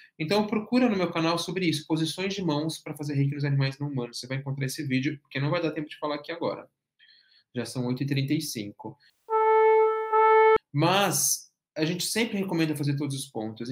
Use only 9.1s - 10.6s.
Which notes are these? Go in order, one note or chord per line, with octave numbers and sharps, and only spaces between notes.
A4
A4